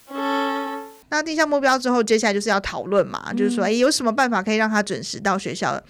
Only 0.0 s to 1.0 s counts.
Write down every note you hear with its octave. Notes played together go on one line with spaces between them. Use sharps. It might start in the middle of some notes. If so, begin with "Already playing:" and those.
C#4 A4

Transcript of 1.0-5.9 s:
那定下目标之后，接下来就是要讨论嘛，嗯、就是说，哎，有什么办法可以让他准时到学校？